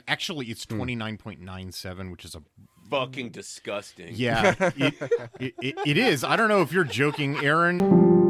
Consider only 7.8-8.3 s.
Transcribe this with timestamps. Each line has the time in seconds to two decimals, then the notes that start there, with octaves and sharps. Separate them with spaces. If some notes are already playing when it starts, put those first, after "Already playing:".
Already playing: G3
7.91 F3